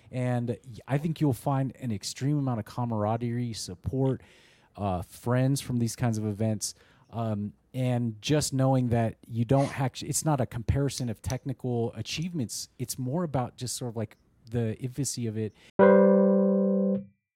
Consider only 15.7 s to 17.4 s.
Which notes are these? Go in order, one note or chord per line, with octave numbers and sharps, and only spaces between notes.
G3 B4 C5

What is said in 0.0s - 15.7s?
And I think you'll find an extreme amount of camaraderie, support, uh, friends from these kinds of events. Um, and just knowing that you don't actually, it's not a comparison of technical achievements. It's more about just sort of like the infancy of it